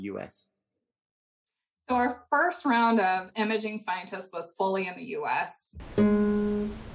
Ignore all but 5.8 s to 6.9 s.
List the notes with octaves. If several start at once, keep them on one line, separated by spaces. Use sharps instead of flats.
G#3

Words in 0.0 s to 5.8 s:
us so our first round of imaging scientists was fully in the U.S.